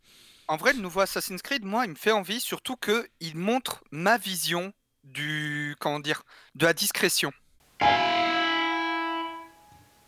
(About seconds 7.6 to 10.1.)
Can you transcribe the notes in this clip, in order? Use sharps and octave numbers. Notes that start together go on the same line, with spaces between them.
E4 F5 G#5